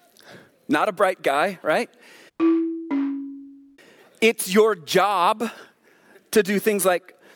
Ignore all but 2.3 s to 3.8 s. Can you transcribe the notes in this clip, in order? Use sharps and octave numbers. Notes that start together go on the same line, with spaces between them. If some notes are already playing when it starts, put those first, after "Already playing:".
E4
C#4